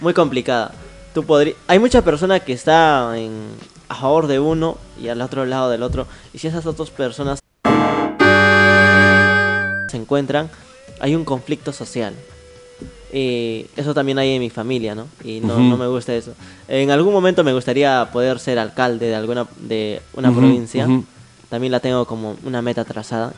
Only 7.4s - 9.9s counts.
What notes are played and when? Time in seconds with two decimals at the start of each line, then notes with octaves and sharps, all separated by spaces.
7.65 C#2 A#2 D3 D#3
8.20 G2 D4 F#4 G#4 D5 G6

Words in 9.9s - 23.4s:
se encuentran, hay un conflicto social. Y eso también hay en mi familia, ¿no? Y no, no me gusta eso. En algún momento me gustaría poder ser alcalde de alguna de una provincia. También la tengo como una meta trazada.